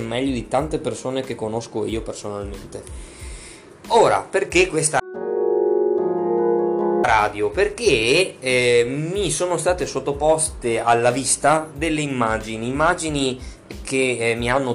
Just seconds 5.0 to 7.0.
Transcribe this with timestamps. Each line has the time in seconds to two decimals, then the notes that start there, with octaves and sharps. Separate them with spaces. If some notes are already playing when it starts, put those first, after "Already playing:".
Already playing: F#4
5.14 A#2 F#3 G#4
5.97 G#2 F3 G#3 G#4
6.18 A#4
6.38 B4
6.59 C#5
6.79 F3 G#3 B4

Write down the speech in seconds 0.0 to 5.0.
meglio di tante persone che conosco io personalmente ora perché questa